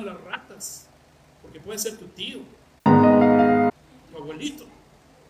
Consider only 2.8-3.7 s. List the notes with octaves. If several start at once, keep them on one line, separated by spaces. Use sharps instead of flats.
G#2 D#3 G#3 B3 A#5
D#5
F5
F5